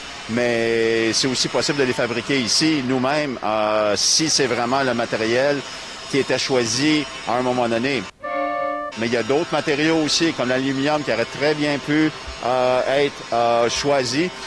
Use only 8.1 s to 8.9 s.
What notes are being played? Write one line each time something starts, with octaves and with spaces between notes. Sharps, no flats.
D4 C#5 D5 F5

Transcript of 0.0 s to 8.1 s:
Mais c'est aussi possible de les fabriquer ici, nous-mêmes, euh, si c'est vraiment le matériel qui était choisi à un moment donné.